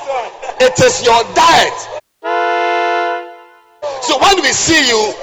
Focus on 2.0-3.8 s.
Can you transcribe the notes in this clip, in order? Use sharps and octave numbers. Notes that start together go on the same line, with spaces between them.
F4 A4 B4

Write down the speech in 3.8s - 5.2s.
So when we see you,